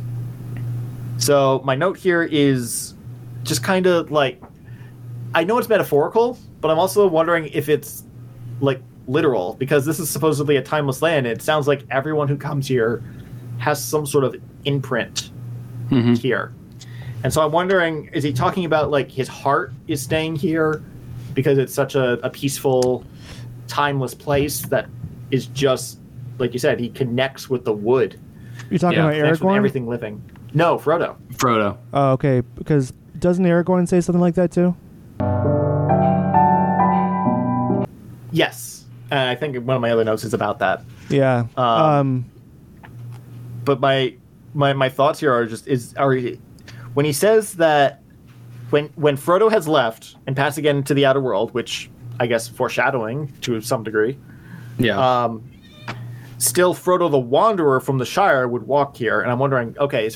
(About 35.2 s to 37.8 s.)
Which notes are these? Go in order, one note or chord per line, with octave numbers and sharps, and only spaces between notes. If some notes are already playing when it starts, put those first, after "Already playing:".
Already playing: G2 B2
D3
F#3 E5 G5
F#3 F#5 A5
F#3 G5 B5
B2
G3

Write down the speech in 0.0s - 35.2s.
So my note here is just kind of like I know it's metaphorical, but I'm also wondering if it's like literal because this is supposedly a timeless land. It sounds like everyone who comes here has some sort of imprint Mhm. here. And so I'm wondering is he talking about like his heart is staying here because it's such a, a peaceful, timeless place that is just like you said, he connects with the wood, You're talking Yeah, about connects with Aragorn? everything living. No, Frodo. Frodo. Oh, okay. Because doesn't Aragorn say something like that too?